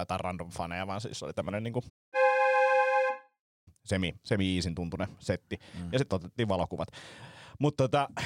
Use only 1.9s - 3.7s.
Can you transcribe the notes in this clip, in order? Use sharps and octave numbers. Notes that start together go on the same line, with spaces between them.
C5 G#5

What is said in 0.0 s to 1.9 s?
jotain random faneja, vaan siis oli tämmöinen niin